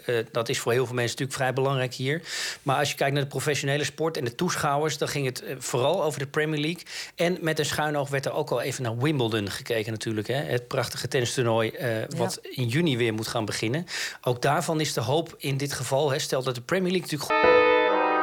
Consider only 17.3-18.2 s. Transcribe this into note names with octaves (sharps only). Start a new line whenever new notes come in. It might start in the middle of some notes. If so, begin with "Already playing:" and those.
Already playing: D#4 A4 D#5
B4
G3 D#4 F#4 C5